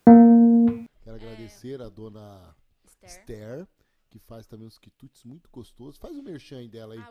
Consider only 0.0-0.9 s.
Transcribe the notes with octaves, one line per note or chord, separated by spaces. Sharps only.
A#3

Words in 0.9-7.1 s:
quero É. agradecer a dona Esther. Esther, que faz também uns quitutes muito gostosos. Faz o merchan aí dela aí. Ah,